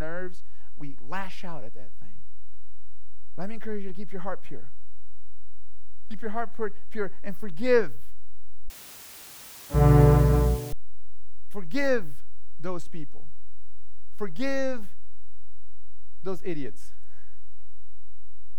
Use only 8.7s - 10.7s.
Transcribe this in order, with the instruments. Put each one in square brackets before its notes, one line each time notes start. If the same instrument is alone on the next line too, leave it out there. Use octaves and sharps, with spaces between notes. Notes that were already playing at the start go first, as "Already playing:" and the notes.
[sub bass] A#1 [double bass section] B2 D3